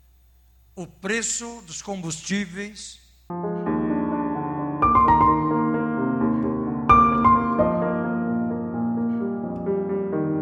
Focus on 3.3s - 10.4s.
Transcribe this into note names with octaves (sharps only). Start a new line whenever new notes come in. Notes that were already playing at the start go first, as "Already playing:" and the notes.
Already playing: F3
G#3
D#2
D4
D4
D3
D4
A#3 D6
C6
D#3 A#5
C6
D#3
A#3
A#3
C3
D#2
D#2
D3
A#3 D6
A#3
C6
A#3
F3 D#5
A#3
A#3
A#2
A#3
A#2
A#3
G3
F2
G3
G3
D#3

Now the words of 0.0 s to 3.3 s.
o preço dos combustíveis